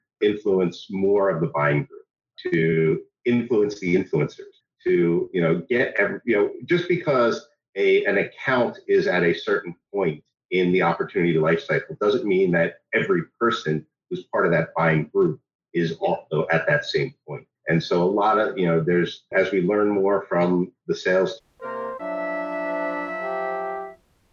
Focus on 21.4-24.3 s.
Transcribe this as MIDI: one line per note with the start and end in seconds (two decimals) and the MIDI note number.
21.62 21.90 48
21.62 21.90 58
21.62 21.90 70
21.62 21.99 72
22.00 23.93 53
22.00 23.93 54
22.00 23.15 62
22.00 23.93 76
23.22 23.90 67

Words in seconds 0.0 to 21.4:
influence more of the buying group to influence the influencers, to you know get every, you know just because a an account is at a certain point in the opportunity life cycle doesn't mean that every person who's part of that buying group is also at that same point. And so a lot of you know there's as we learn more from the sales